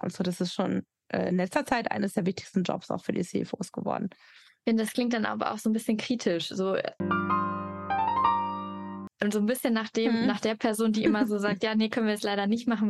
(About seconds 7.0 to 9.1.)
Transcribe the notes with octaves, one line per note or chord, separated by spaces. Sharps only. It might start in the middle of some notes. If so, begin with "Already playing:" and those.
Already playing: G2 F3
D6 F6
C6 D#6
G5
A5
A#5
C6
A#5 D6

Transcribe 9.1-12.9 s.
so ein bisschen nach dem, hm. nach der Person, die immer so sagt, ja, nee, können wir es leider nicht machen,